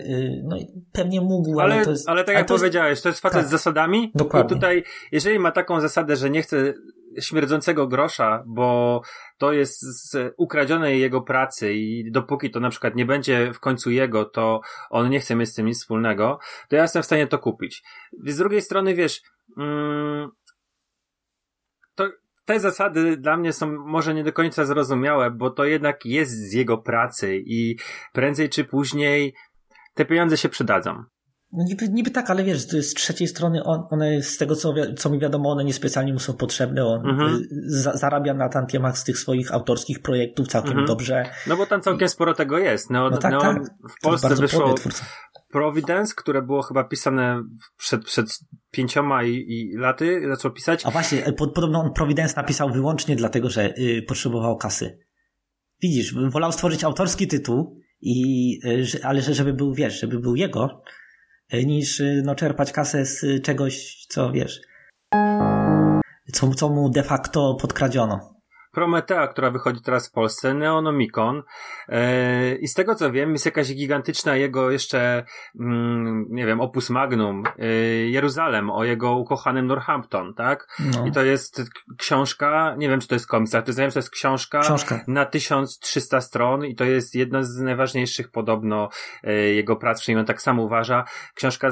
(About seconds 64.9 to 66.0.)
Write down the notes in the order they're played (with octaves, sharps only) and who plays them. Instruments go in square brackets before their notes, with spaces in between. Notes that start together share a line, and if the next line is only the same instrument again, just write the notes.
[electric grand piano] G#3 G#5
G#1
D#3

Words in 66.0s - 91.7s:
co, co mu de facto podkradziono. Prometea, która wychodzi teraz w Polsce, Neonomicon e, i z tego co wiem jest jakaś gigantyczna jego jeszcze mm, nie wiem, opus magnum e, Jeruzalem o jego ukochanym Northampton, tak? No. I to jest książka, nie wiem czy to jest komiks, ale przyznaję, że to jest książka Książka. na 1300 stron i to jest jedna z najważniejszych podobno e, jego prac, przynajmniej on tak sam uważa, książka